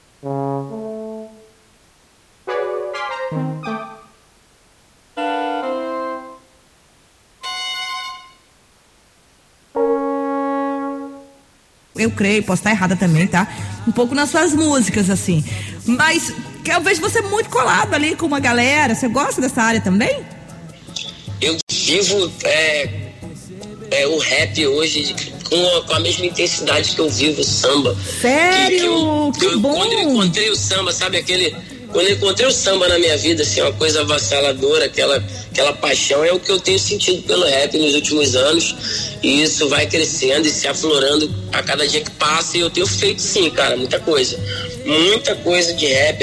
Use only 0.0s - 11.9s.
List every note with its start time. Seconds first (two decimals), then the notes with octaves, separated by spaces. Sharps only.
0.23 C#3
0.70 A3
2.47 F#4 G#4 B4 C#5 D5
2.94 G#5 C6 D6 F6 B6
3.09 C5 A#5
3.32 D#3 C4
3.63 A3 G5 D6 D#6
5.17 D4 A#4 B4 F5 F#5
5.62 C4 E4 C5
7.43 F#5 C6
9.76 C#4 A#4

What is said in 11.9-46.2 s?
eu creio, posso estar errada também, tá? Um pouco nas suas músicas, assim. Mas eu vejo você muito colado ali com uma galera. Você gosta dessa área também? Eu vivo é, é, o rap hoje com a, com a, mesma intensidade que eu vivo o samba. Sério? Que, que, eu, que, eu, bom! Quando eu encontrei o samba, sabe aquele quando eu encontrei o samba na minha vida, assim, uma coisa avassaladora, aquela, aquela paixão, é o que eu tenho sentido pelo rap nos últimos anos. E isso vai crescendo e se aflorando a cada dia que passa. E eu tenho feito, sim, cara, muita coisa. Muita coisa de rap,